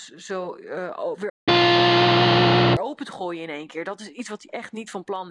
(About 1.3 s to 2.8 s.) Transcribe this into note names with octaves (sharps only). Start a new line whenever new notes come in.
B1 F4